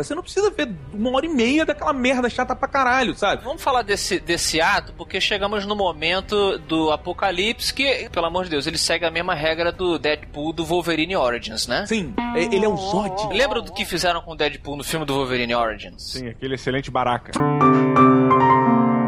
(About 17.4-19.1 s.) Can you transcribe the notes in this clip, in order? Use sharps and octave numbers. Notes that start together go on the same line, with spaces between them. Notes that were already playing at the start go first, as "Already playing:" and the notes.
Already playing: D3
C3 D6
C3 D6
C3 C6
A#5
C6
A#3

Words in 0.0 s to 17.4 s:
Você não precisa ver uma hora e meia daquela merda chata pra caralho, sabe? Vamos falar desse, desse ato, porque chegamos no momento do apocalipse que, pelo amor de Deus, ele segue a mesma regra do Deadpool do Wolverine Origins, né? Sim, é- ele é o Zod. Lembra do que fizeram com o Deadpool no filme do Wolverine Origins? Sim, aquele excelente baraca.